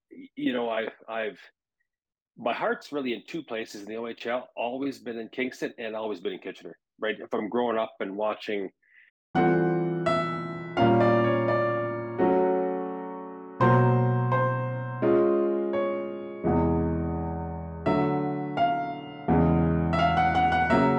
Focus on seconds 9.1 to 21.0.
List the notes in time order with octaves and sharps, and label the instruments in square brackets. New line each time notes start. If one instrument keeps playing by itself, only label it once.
[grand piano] E3 G3 C4 F4 A4 [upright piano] F#5
[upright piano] E5
[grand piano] A#2 G3 A#3 C#4 F4 [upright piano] F5
[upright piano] D5
C#5
D5
[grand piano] F#3 A3 C#4 F#4
[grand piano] B2 F#3 A#3 [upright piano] C5
[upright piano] C5
[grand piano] G#3 C#4 F4
[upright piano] C#5
[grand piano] E2 C3 E3 G#3
[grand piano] D3 F#3 A3 [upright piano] E5
[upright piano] F5
[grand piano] E2 C#3 E3 G#3
[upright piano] E5
F5
F#5
F#5
F#5
[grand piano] C#3 F#3 A#3 [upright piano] E5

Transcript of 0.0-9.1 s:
you know, I've I've my heart's really in two places in the OHL. Always been in Kingston and always been in Kitchener. Right, I'm growing up and watching,